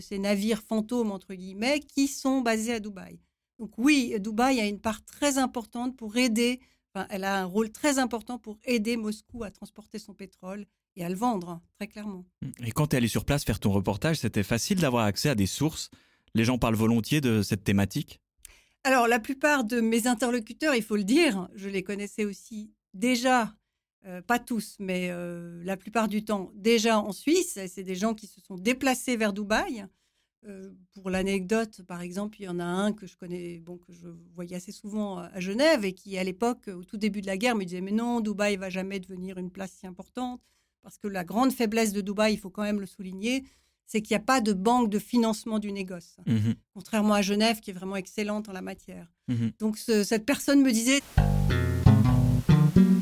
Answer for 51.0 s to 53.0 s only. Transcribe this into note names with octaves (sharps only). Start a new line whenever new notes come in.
G1
F2 B2
G#2 C3 G#3 A3
G#1 B2
D3 D#3 F3
F#3 G3 A#3